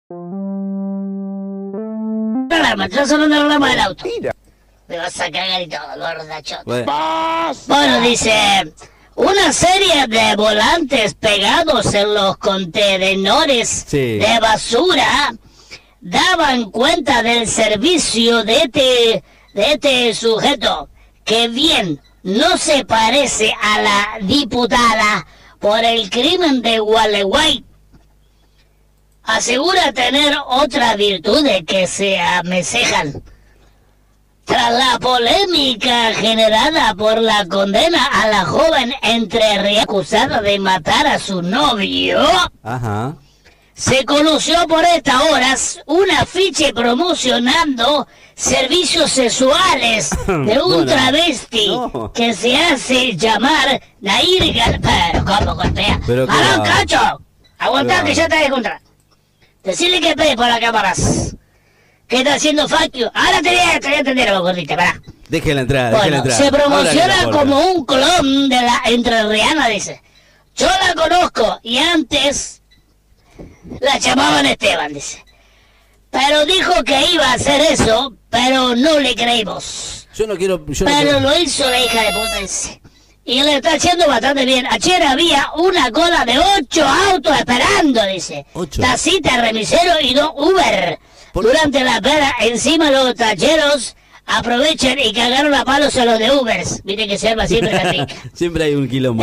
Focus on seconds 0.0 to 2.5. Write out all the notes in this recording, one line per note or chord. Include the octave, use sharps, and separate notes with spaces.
F3
G3
G3
A3
C4